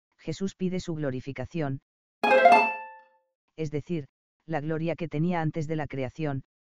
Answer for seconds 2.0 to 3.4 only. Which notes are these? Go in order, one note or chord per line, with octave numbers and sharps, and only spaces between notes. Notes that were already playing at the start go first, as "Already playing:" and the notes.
G#5
C5
E5
F5
A5